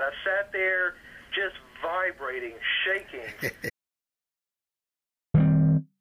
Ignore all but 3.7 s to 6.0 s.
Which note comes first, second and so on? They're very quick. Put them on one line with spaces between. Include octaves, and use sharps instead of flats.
D#3 G3 C4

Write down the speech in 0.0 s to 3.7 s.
I sat there just vibrating, shaking.